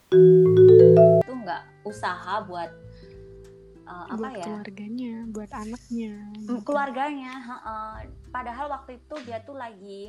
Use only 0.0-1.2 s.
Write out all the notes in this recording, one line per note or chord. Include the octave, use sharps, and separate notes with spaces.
E3 F#4
A2
F#4
A4
E3 B4
E5